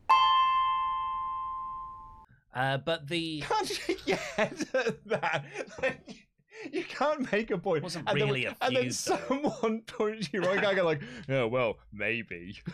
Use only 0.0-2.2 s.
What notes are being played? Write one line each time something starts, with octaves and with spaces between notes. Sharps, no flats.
A5 C6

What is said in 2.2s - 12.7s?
Uh, but the Can't shake your head at that. Like, you can't make a point. Wasn't and then- really a And then though. someone points you right, guy go like, "Oh well, maybe."